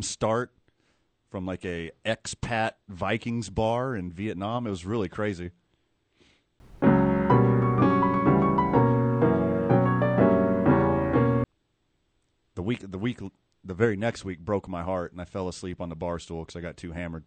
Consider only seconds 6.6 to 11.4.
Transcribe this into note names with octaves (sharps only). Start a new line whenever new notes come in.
C#2 C#3 F#3 C#4
B2 G3 A#3 C#4 B5
C#6
G2 F#3 C#4 D6
C#6
B5
C#6
D2 C#3 E3 G3 C#6
C#6
B5
B2 A#3 C#4 A#5
F#2 E3 A#3 C#4
B2 F#3 C#4 G5
C#5
D5
G2 F#3 A#3 C#4 E5
E2 C#3 G3 C#4
B2 A#3 C#4